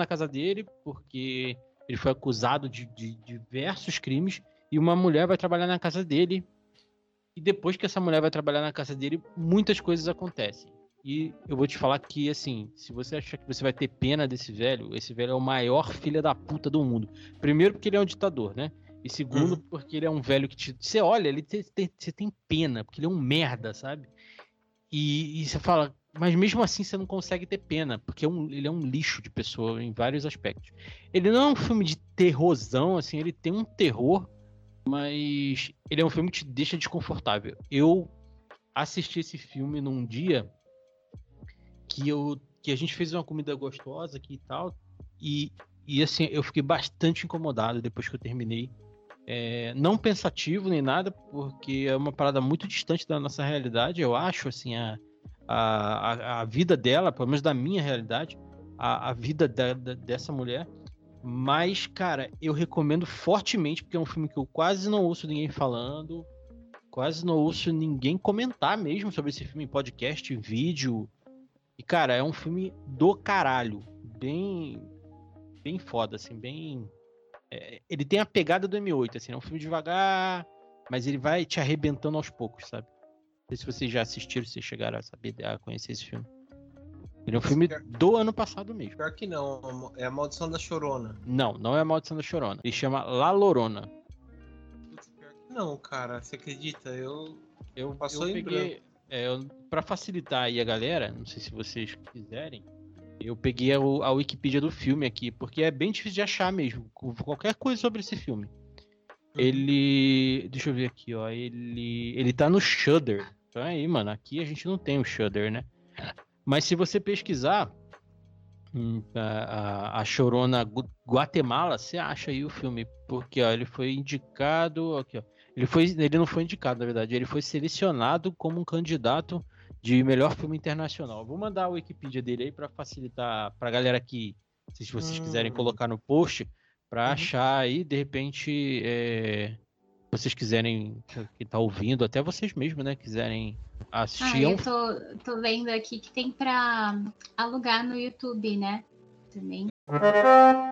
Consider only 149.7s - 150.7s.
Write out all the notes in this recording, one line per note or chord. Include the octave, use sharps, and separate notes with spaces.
D3
G#3
G#3
C4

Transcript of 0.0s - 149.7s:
na casa dele porque ele foi acusado de, de, de diversos crimes e uma mulher vai trabalhar na casa dele. E depois que essa mulher vai trabalhar na casa dele, muitas coisas acontecem. E eu vou te falar que, assim, se você achar que você vai ter pena desse velho, esse velho é o maior filho da puta do mundo. Primeiro, porque ele é um ditador, né? E segundo, uhum. porque ele é um velho que te. Você olha, ele te, te, você tem pena, porque ele é um merda, sabe? E, e, você fala, mas mesmo assim você não consegue ter pena, porque é um, ele é um lixo de pessoa em vários aspectos. Ele não é um filme de terrorzão, assim, ele tem um terror, mas ele é um filme que te deixa desconfortável. Eu assisti esse filme num dia que eu que a gente fez uma comida gostosa aqui e tal. E, e assim, eu fiquei bastante incomodado depois que eu terminei. É, não pensativo nem nada, porque é uma parada muito distante da nossa realidade, eu acho, assim, a, a, a vida dela, pelo menos da minha realidade, a, a vida da, da, dessa mulher. Mas, cara, eu recomendo fortemente, porque é um filme que eu quase não ouço ninguém falando, quase não ouço ninguém comentar mesmo sobre esse filme em podcast, vídeo, e, cara, é um filme do caralho. Bem. Bem foda, assim, bem. É, ele tem a pegada do M8, assim, é um filme devagar, mas ele vai te arrebentando aos poucos, sabe? Não sei se vocês já assistiram, se chegaram a saber, a conhecer esse filme. Ele é um filme do ano passado mesmo. Pior que não, é a Maldição da Chorona. Não, não é a Maldição da Chorona. Ele chama La Lorona. Não, cara, você acredita? Eu. Eu, Passou eu peguei. É, para facilitar aí a galera, não sei se vocês quiserem, eu peguei a, a Wikipedia do filme aqui, porque é bem difícil de achar mesmo, qualquer coisa sobre esse filme. Uhum. Ele. Deixa eu ver aqui, ó. Ele. Ele tá no Shudder. Então aí, mano, aqui a gente não tem o Shudder, né? Mas se você pesquisar hum, a, a, a Chorona Guatemala, você acha aí o filme. Porque, ó, ele foi indicado. Aqui, ó. Ele, foi, ele não foi indicado, na verdade, ele foi selecionado como um candidato de melhor filme internacional. Vou mandar a Wikipedia dele aí para facilitar para a galera que, se vocês hum. quiserem colocar no post, para uhum. achar aí, de repente, é, vocês quiserem, que tá ouvindo, até vocês mesmos, né, quiserem assistir. Ah, é eu tô, tô vendo aqui que tem pra alugar no YouTube, né? Também.